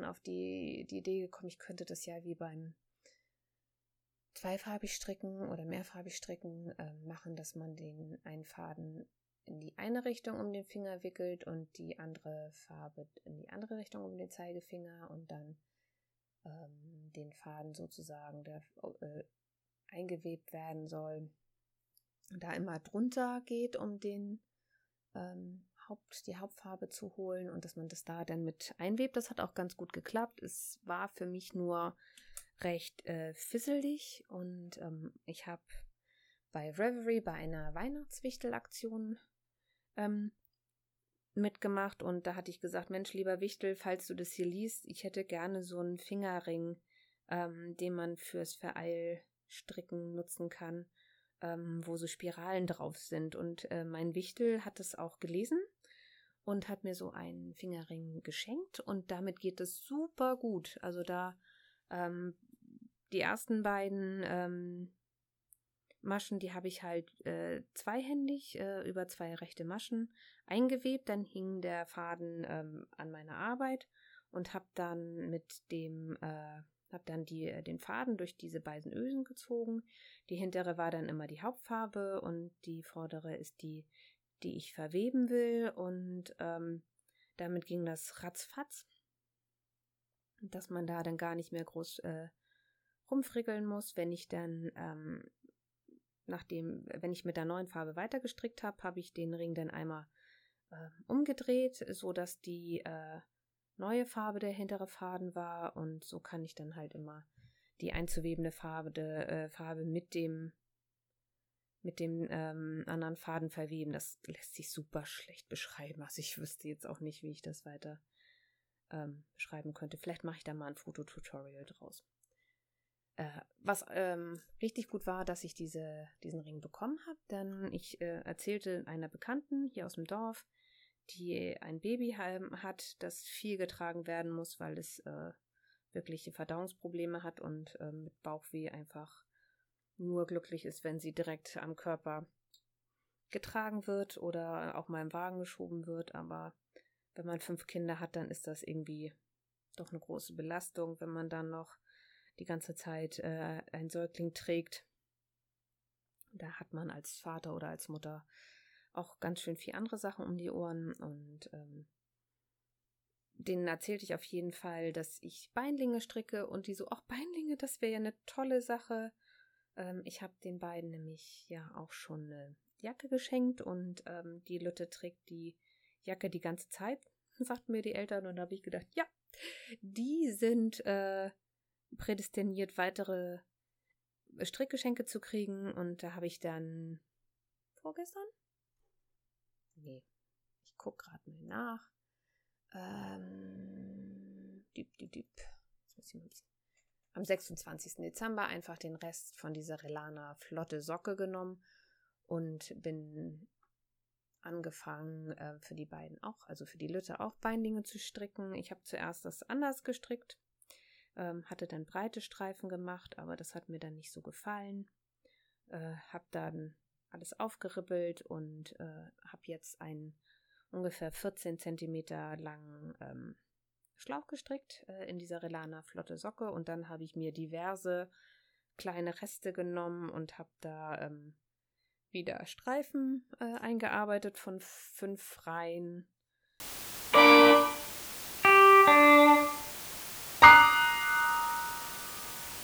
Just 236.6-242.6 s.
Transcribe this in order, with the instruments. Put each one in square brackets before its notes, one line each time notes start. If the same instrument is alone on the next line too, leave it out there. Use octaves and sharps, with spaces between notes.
[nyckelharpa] D4 B5 [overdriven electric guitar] A#4 D5 [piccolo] D6
[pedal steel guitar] G4
D4
[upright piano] A#5 D6 D#6 F#6 C7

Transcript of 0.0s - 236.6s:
auf die, die Idee gekommen, ich könnte das ja wie beim zweifarbig stricken oder mehrfarbig stricken äh, machen, dass man den einen Faden in die eine Richtung um den Finger wickelt und die andere Farbe in die andere Richtung um den Zeigefinger und dann ähm, den Faden sozusagen, der äh, eingewebt werden soll, da immer drunter geht, um den ähm, Haupt, die Hauptfarbe zu holen und dass man das da dann mit einwebt. Das hat auch ganz gut geklappt. Es war für mich nur recht äh, fisselig und ähm, ich habe bei Reverie bei einer Weihnachtswichtelaktion ähm, mitgemacht und da hatte ich gesagt, Mensch, lieber Wichtel, falls du das hier liest, ich hätte gerne so einen Fingerring, ähm, den man fürs Vereilstricken nutzen kann, ähm, wo so Spiralen drauf sind. Und äh, mein Wichtel hat es auch gelesen und hat mir so einen Fingerring geschenkt und damit geht es super gut. Also da ähm, die ersten beiden ähm, Maschen, die habe ich halt äh, zweihändig äh, über zwei rechte Maschen eingewebt. Dann hing der Faden ähm, an meiner Arbeit und habe dann mit dem äh, habe dann die, äh, den Faden durch diese beiden Ösen gezogen. Die hintere war dann immer die Hauptfarbe und die vordere ist die, die ich verweben will. Und ähm, damit ging das ratzfatz, dass man da dann gar nicht mehr groß äh, rumfrickeln muss. Wenn ich dann ähm, nachdem, wenn ich mit der neuen Farbe weitergestrickt habe, habe ich den Ring dann einmal äh, umgedreht, so dass die äh, neue Farbe der hintere Faden war und so kann ich dann halt immer die einzuwebende Farbe, äh, Farbe mit dem mit dem ähm, anderen Faden verweben. Das lässt sich super schlecht beschreiben. Also ich wüsste jetzt auch nicht, wie ich das weiter ähm, beschreiben könnte. Vielleicht mache ich da mal ein Fototutorial draus. Äh, was ähm, richtig gut war, dass ich diese, diesen Ring bekommen habe, denn ich äh, erzählte einer Bekannten hier aus dem Dorf, die ein Baby hat, das viel getragen werden muss, weil es äh, wirkliche Verdauungsprobleme hat und äh, mit Bauchweh einfach nur glücklich ist, wenn sie direkt am Körper getragen wird oder auch mal im Wagen geschoben wird. Aber wenn man fünf Kinder hat, dann ist das irgendwie doch eine große Belastung, wenn man dann noch die ganze Zeit äh, ein Säugling trägt. Da hat man als Vater oder als Mutter auch ganz schön viel andere Sachen um die Ohren und ähm, denen erzählte ich auf jeden Fall, dass ich Beinlinge stricke und die so, ach Beinlinge, das wäre ja eine tolle Sache. Ähm, ich habe den beiden nämlich ja auch schon eine Jacke geschenkt und ähm, die Lütte trägt die Jacke die ganze Zeit, sagten mir die Eltern. Und da habe ich gedacht, ja, die sind äh, prädestiniert, weitere Strickgeschenke zu kriegen. Und da habe ich dann vorgestern? Nee, ich gucke gerade mal nach. Ähm, dip, dip, dip. Jetzt muss ich mal ein bisschen am 26. Dezember einfach den Rest von dieser Relana flotte Socke genommen und bin angefangen äh, für die beiden auch, also für die Lütte auch Beinlinge zu stricken. Ich habe zuerst das anders gestrickt, ähm, hatte dann breite Streifen gemacht, aber das hat mir dann nicht so gefallen. Äh, habe dann alles aufgeribbelt und äh, habe jetzt einen ungefähr 14 Zentimeter langen ähm, Schlauch gestrickt äh, in dieser Relana flotte Socke und dann habe ich mir diverse kleine Reste genommen und habe da ähm, wieder Streifen äh, eingearbeitet von fünf Reihen.